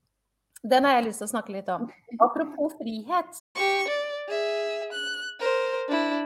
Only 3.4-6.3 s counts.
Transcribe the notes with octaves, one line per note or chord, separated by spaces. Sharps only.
G4 C#6
D5
G#4 E5
F#6
A#4 C5
D4 E4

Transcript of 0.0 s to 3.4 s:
den har jeg lyst til å snakke litt om. Apropos frihet.